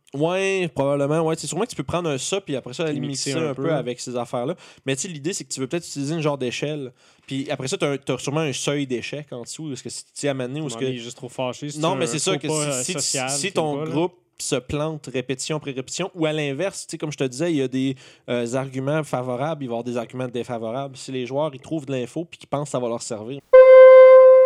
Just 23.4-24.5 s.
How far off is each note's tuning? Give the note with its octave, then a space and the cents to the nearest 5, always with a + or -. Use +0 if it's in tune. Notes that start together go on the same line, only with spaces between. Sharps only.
C5 -15